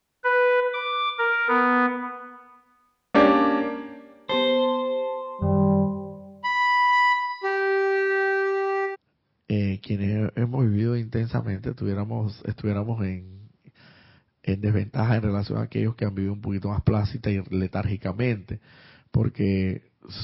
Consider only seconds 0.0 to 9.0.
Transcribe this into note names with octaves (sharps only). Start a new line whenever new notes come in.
B4
D6
A#4
B3
A#3 C#4 D4 G4
B3 G4 C5 A5
F#2 D#3 G3
B5
G4